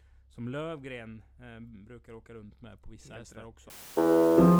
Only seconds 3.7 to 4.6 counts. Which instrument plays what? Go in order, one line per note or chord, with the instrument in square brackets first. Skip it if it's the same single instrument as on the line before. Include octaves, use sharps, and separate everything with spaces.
[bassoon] E2
[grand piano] F3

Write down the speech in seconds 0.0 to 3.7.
som Lövgren eh, brukar åka runt med på vissa hästar också.